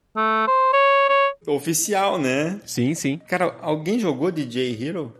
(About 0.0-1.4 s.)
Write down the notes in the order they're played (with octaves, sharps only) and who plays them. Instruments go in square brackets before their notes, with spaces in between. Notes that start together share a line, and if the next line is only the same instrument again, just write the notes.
[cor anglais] A3
C5
C#5
C#5